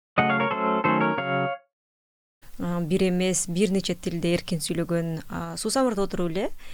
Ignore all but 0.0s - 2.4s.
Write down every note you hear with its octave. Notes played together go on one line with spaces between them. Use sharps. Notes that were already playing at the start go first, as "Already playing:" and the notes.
C#3 F#3 A3 D#5 F#5
C#5 F5
A#4 C#5
F#3 A3 C#4 A4 C5
D#3 F#3 A3 C#4 A4 C5
A#4 C#5
C#3 F#3 C#5 F5